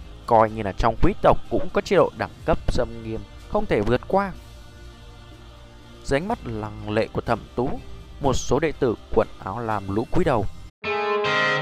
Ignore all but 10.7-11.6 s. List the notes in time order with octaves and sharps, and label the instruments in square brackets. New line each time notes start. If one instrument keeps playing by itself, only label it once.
[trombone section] G#3 [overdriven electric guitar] A3
[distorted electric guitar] D3 [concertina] C4 A#4 D#6 [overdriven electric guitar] C5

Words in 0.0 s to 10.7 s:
Coi như là trong quý tộc cũng có chế độ đẳng cấp xâm nghiêm không thể vượt qua. Dưới ánh mắt lăng lệ của thẩm tú Một số đệ tử quần áo làm lũ cúi đầu